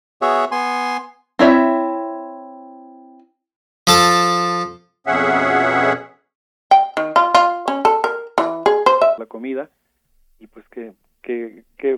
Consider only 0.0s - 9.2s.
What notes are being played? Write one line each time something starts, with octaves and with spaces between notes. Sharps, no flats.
B3 F#4 G#4 C#5 E5
B3 G#5 C6
C4 E4 C#5 E5
F3 A4 A5
F2 B2 C#4 G#4 E5 F#5
G5
D#3
F4
F4
C#4
A4
A#4
E3
G#4
C5
E5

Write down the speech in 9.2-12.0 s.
la comida y pues qué, qué, qué